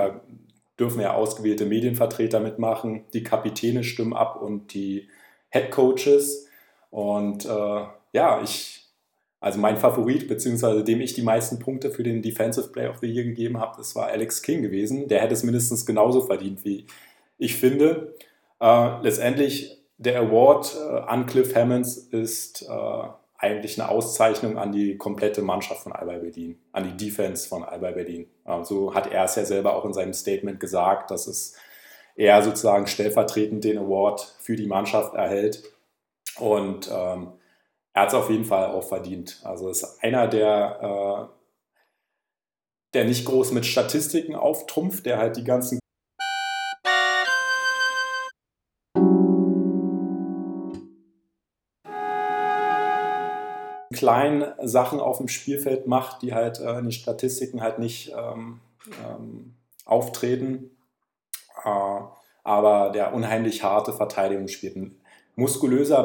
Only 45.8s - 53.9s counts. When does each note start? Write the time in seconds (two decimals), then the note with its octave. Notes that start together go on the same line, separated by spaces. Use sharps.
46.20 G5 F#6
46.86 F#4 D5 F5 F#5 A#6
47.27 C5 G6
48.95 F#3 G3 C#4 E4
51.90 G#4 F#5